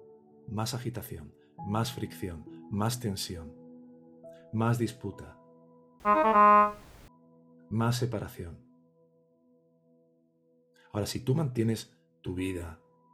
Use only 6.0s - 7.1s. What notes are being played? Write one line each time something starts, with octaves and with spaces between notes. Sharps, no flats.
G#3
D#4
A3
G#3